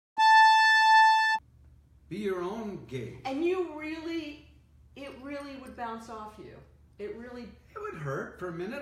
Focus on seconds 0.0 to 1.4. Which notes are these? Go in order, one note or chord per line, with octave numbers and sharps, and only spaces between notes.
A5